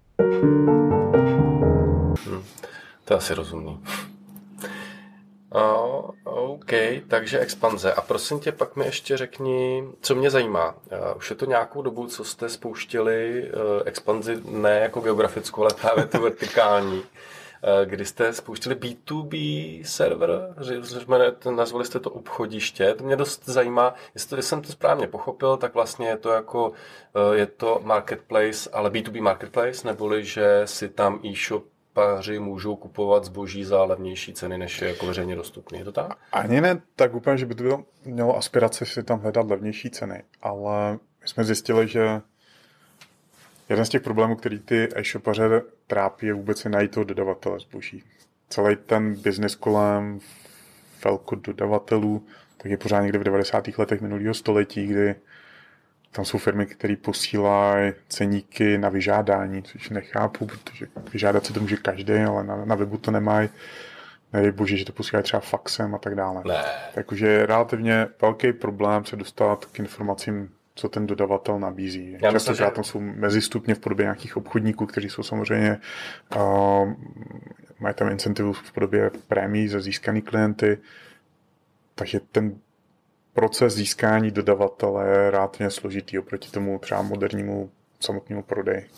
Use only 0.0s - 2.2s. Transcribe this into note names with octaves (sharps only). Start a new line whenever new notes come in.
F#3 A#4
D3
A#3 A4
G2 A4
C3 A#4
D2
E1 A#4
E1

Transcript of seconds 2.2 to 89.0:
Hmm. To je asi rozumný. Uh, OK, takže expanze. A prosím tě, pak mi ještě řekni, co mě zajímá. Uh, už je to nějakou dobu, co jste spouštili uh, expanzi ne jako geografickou, ale právě tu vertikální. Eh, kdy jste spouštili B2B server, nazvali jste to obchodiště. To mě dost zajímá, jestli, jsem to správně pochopil, tak vlastně je to jako, eh, je to marketplace, ale B2B marketplace, neboli že si tam e-shop paři můžou kupovat zboží za levnější ceny, než je jako veřejně dostupný. Je to tak? Ani ne tak úplně, že by to mělo aspirace si tam hledat levnější ceny, ale my jsme zjistili, že Jeden z těch problémů, který ty e-shopaře trápí, je vůbec najít toho dodavatele zboží. Celý ten biznis kolem velko dodavatelů, tak je pořád někde v 90. letech minulého století, kdy tam jsou firmy, které posílají ceníky na vyžádání, což nechápu, protože vyžádat si to může každý, ale na, na webu to nemají. Nedej bože, že to posílají třeba faxem a tak dále. Ne. Takže je relativně velký problém se dostat k informacím co ten dodavatel nabízí. Já Často že... tam jsou mezistupně v podobě nějakých obchodníků, kteří jsou samozřejmě uh, mají tam incentivu v podobě prémií za získaný klienty, takže ten proces získání dodavatele je relativně složitý oproti tomu třeba modernímu samotnému prodeji.